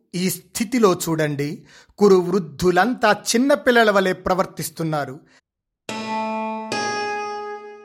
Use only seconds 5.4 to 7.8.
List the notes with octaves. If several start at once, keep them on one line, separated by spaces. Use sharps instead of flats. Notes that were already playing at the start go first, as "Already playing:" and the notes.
A3
G#4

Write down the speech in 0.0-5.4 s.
ఈ స్థితిలో చూడండి. కురు వృద్ధులంతా చిన్నపిల్లల వలె ప్రవర్తిస్తున్నారు.